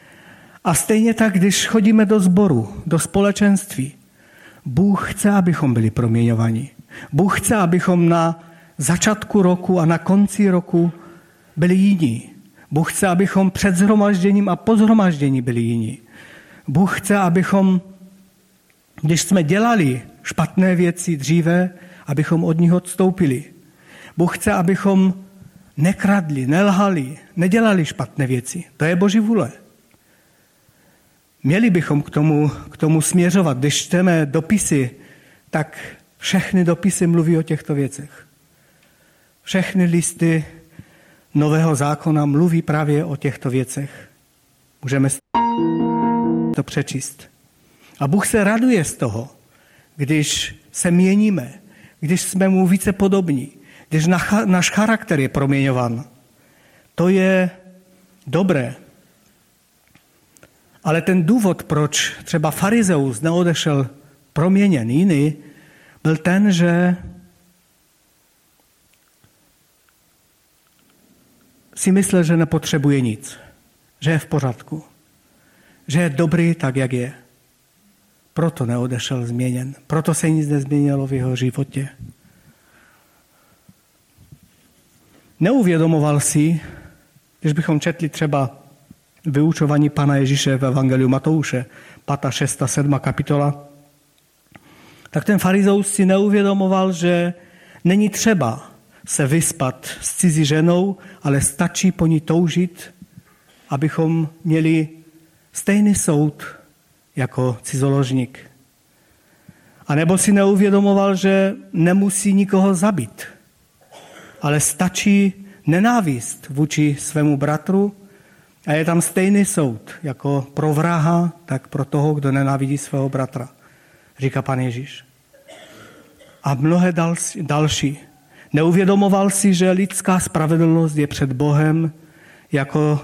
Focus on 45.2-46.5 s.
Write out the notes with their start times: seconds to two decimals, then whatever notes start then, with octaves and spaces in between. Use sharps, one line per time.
45.35 A#3 A#5
45.58 E3
45.79 A#3
46.02 A#3
46.24 E3